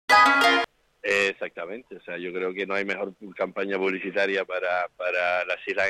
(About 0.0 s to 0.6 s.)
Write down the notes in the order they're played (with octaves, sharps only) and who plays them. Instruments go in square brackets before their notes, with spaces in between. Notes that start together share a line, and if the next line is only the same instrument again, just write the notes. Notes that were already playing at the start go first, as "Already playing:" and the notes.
[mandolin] B4 D#5 G#5
C#4
F4 A#4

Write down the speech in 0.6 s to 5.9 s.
Exactamente, o sea, yo creo que no hay mejor campaña publicitaria para, para las islas